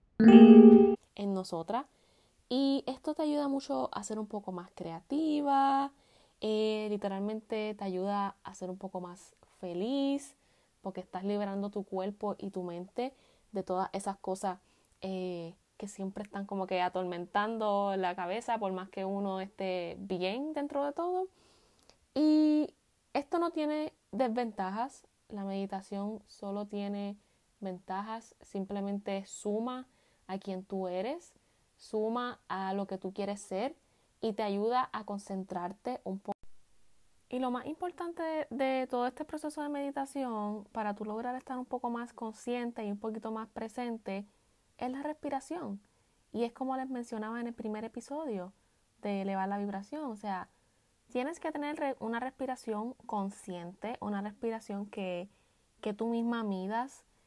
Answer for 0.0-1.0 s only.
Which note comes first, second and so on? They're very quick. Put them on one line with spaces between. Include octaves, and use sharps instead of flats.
A3 A#3 G4 G#4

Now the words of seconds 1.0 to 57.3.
en nosotras. Y esto te ayuda mucho a ser un poco más creativa, eh, literalmente te ayuda a ser un poco más feliz, porque estás liberando tu cuerpo y tu mente de todas esas cosas eh, que siempre están como que atormentando la cabeza, por más que uno esté bien dentro de todo. Y esto no tiene desventajas, la meditación solo tiene ventajas, simplemente suma a quien tú eres, suma a lo que tú quieres ser y te ayuda a concentrarte un poco. Y lo más importante de, todo este proceso de meditación, para tú lograr estar un poco más consciente y un poquito más presente, es la respiración. Y es como les mencionaba en el primer episodio, de elevar la vibración. O sea, Tienes que tener una respiración consciente, una respiración que, que tú misma midas,